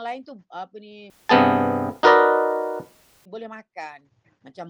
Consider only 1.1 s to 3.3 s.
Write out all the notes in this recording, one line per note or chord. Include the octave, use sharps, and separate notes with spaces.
G2 C3 B3 G#4 A5
D#4 F#4 A#4 B4 D5 D#5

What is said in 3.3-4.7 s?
boleh makan. Macam